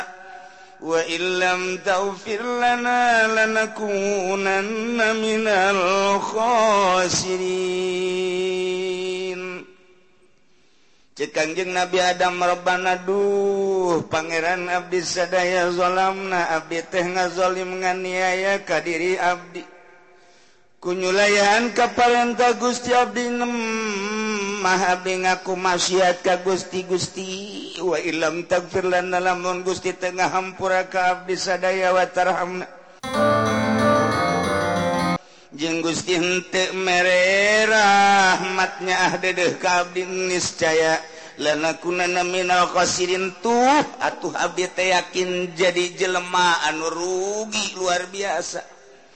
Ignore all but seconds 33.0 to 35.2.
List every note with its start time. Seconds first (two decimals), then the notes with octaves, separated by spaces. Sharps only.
33.04 C4
33.14 A2 D4
33.30 A2
33.46 A3 C4
33.63 A2
33.79 C3 D4
33.95 D#3
34.12 F2 D#4
34.28 D#3
34.44 G2 F4
34.61 F3
34.76 F3 C4
34.94 F3
34.99 D#4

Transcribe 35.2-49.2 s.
Jeung Gusti henteu mere rahmatnya ah dedeh ka abdi niscaya. Lanakunana minal khasirin tuh. Atuh abdi teh yakin jadi jelema anu rugi luar biasa.